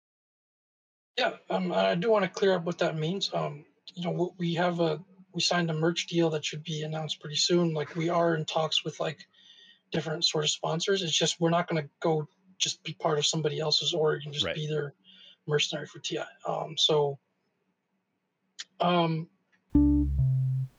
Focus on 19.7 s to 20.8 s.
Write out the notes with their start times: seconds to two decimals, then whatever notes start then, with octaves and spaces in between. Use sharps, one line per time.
19.75 C#2 D4
20.18 C3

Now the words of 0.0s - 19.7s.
Yeah, um, I do want to clear up what that means. Um, you know, we have a we signed a merch deal that should be announced pretty soon. Like we are in talks with like different sort of sponsors. It's just we're not going to go just be part of somebody else's org and just right. be their mercenary for TI. Um, so, um,